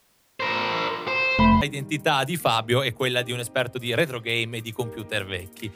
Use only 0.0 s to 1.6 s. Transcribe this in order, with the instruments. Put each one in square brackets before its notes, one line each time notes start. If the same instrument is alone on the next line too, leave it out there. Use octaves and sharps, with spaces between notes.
[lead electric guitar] A#4 C5
C5
[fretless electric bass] F1 [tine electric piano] A3 B5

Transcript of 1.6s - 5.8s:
identità di Fabio è quella di un esperto di retro game e di computer vecchi.